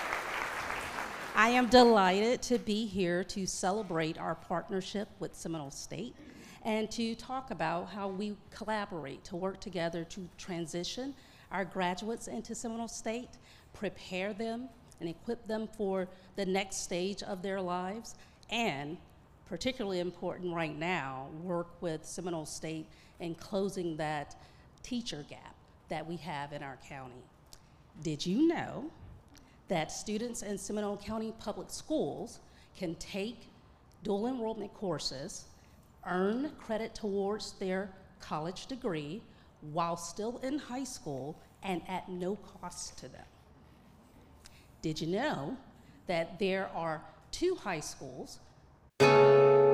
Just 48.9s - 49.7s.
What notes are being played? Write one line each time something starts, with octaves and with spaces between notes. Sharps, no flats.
C#3 A3 B3 C#4 A4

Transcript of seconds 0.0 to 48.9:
I am delighted to be here to celebrate our partnership with Seminole State and to talk about how we collaborate to work together to transition our graduates into Seminole State, prepare them and equip them for the next stage of their lives, and particularly important right now, work with Seminole State in closing that teacher gap that we have in our county. Did you know that students in Seminole County Public Schools can take dual enrollment courses, earn credit towards their college degree while still in high school and at no cost to them? Did you know that there are two high schools,